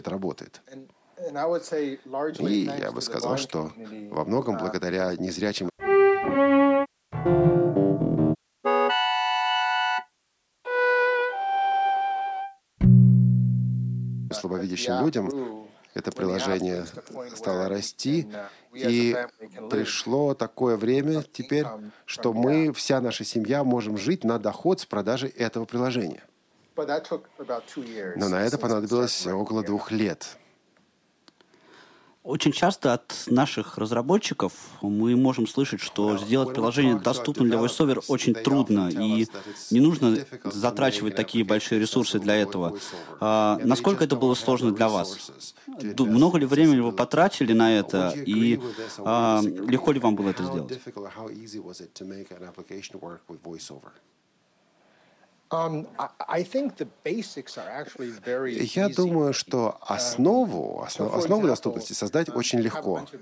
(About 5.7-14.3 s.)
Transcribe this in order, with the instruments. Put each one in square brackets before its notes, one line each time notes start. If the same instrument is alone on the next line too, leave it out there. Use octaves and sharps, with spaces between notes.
[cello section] G4
C#4
[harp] D#1 B2 B4
[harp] D2 E3 A5 [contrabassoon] F3
[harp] D#3 E3 G#3
[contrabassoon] G2
E1
[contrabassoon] D#2 [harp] A2
[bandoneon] B3 G#4 C#5
F#5 A5 B5 F#6
[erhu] B4
G5
[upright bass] B2 F#3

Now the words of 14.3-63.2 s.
и слабовидящим людям это приложение стало расти, и пришло такое время теперь, что мы, вся наша семья, можем жить на доход с продажи этого приложения. Но на это понадобилось около двух лет. Очень часто от наших разработчиков мы можем слышать, что сделать приложение доступным для VoiceOver очень трудно, и не нужно затрачивать такие большие ресурсы для этого. А, насколько это было сложно для вас? Много ли времени вы потратили на это, и а, легко ли вам было это сделать? Я думаю, что основу, основ- основу доступности создать очень легко,